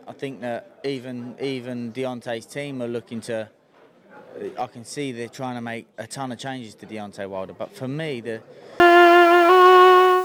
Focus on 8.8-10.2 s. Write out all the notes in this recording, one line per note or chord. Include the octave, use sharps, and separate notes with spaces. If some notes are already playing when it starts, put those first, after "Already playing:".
Already playing: F4
F#4